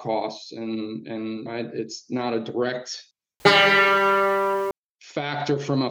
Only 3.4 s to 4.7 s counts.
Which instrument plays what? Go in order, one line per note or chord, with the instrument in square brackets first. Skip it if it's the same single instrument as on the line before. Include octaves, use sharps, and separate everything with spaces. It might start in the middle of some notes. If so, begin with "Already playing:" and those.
[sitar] G3